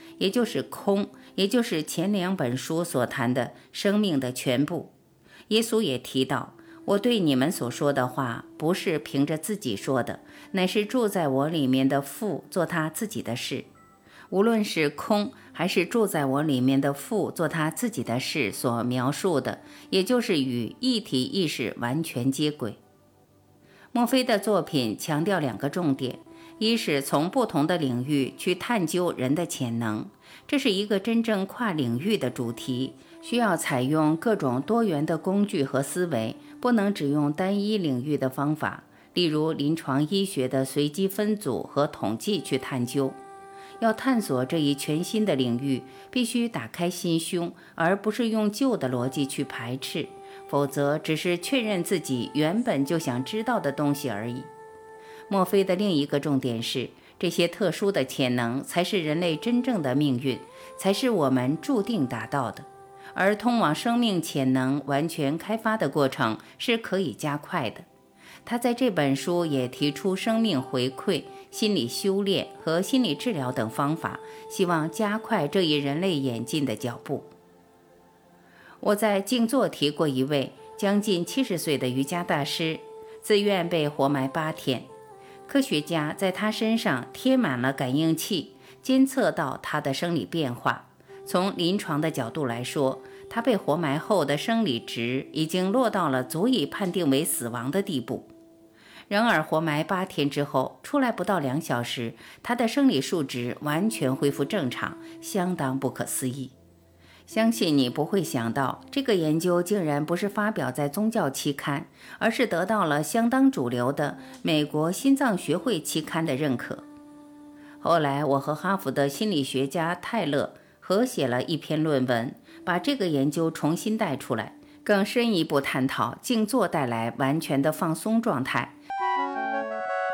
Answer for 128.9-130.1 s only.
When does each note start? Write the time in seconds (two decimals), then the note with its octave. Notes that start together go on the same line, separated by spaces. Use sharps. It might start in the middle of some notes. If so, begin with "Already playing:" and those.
Already playing: G5
129.00 F#4 B5
129.17 C#4
129.35 A3 G5
129.53 C#5
129.71 E5 F#5
129.89 C#5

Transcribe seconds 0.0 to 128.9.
也就是空，也就是前两本书所谈的生命的全部。耶稣也提到：“我对你们所说的话，不是凭着自己说的，乃是住在我里面的父做他自己的事。”无论是空还是住在我里面的父做他自己的事所描述的，也就是与一体意识完全接轨。墨菲的作品强调两个重点：一是从不同的领域去探究人的潜能，这是一个真正跨领域的主题，需要采用各种多元的工具和思维，不能只用单一领域的方法，例如临床医学的随机分组和统计去探究。要探索这一全新的领域，必须打开心胸，而不是用旧的逻辑去排斥，否则只是确认自己原本就想知道的东西而已。墨菲的另一个重点是，这些特殊的潜能才是人类真正的命运，才是我们注定达到的。而通往生命潜能完全开发的过程是可以加快的。他在这本书也提出生命回馈。心理修炼和心理治疗等方法，希望加快这一人类演进的脚步。我在静坐提过一位将近七十岁的瑜伽大师，自愿被活埋八天。科学家在他身上贴满了感应器，监测到他的生理变化。从临床的角度来说，他被活埋后的生理值已经落到了足以判定为死亡的地步。然而，活埋八天之后出来不到两小时，他的生理数值完全恢复正常，相当不可思议。相信你不会想到，这个研究竟然不是发表在宗教期刊，而是得到了相当主流的美国心脏学会期刊的认可。后来，我和哈佛的心理学家泰勒合写了一篇论文，把这个研究重新带出来，更深一步探讨静坐带来完全的放松状态。